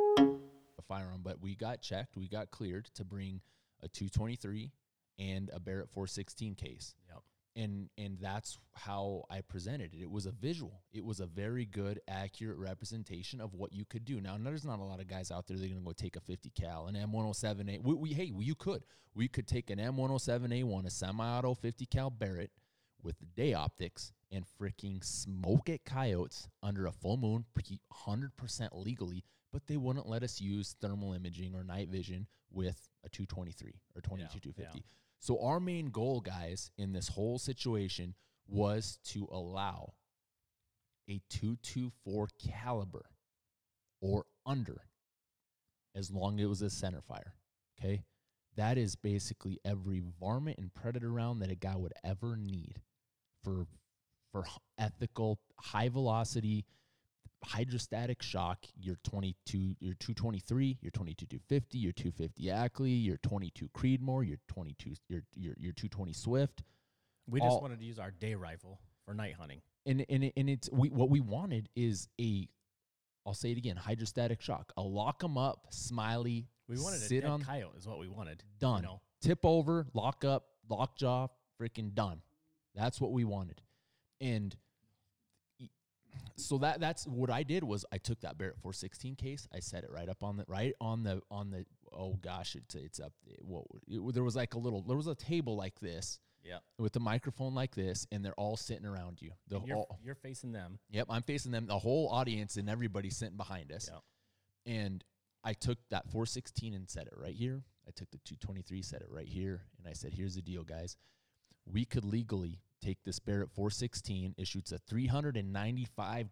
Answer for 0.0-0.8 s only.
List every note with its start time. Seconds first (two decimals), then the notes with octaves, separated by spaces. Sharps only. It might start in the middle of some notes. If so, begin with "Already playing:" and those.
Already playing: G#4
0.17 C#3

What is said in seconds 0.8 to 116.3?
a firearm, but we got checked, we got cleared to bring a 223 and a Barrett 416 case. Yep. And and that's how I presented it. It was a visual. It was a very good, accurate representation of what you could do. Now, there's not a lot of guys out there that are going to go take a 50 cal, an M107A. We, we hey, you could. We could take an M107A1, a semi-auto 50 cal Barrett with day optics and freaking smoke at coyotes under a full moon, 100% legally, but they wouldn't let us use thermal imaging or night vision with a 223 or 22 250. yeah. So our main goal, guys, in this whole situation was to allow a 224 caliber or under as long as it was a center fire. Okay. That is basically every varmint and predator round that a guy would ever need for for ethical high velocity hydrostatic shock, your 22, your 223, your 22 250, your 250 Ackley, your 22 Creedmoor, your 22, your your your 220 Swift, We just All- wanted to use our day rifle for night hunting. and and it- and it's we what we wanted is a, I'll say it again, hydrostatic shock, a lock 'em up, smiley, We wanted a sit dead on coyote is what we wanted. done, You know? tip over, lock up, lock jaw, freaking done. That's what we wanted, and so that that's what I did was I took that Barrett 416 case, I set it right up on the right on the on the oh gosh, it's it's up. What it, there was like a little there was a table like this Yeah. with the microphone like this, and they're all sitting around you. The You're, whole, you're facing them. yep, I'm facing them. The whole audience and everybody sitting behind us. Yeah. And I took that 416 and set it right here. I took the 223, set it right here, and I said, "Here's the deal, guys. We could legally take this Barrett 416. It shoots a 395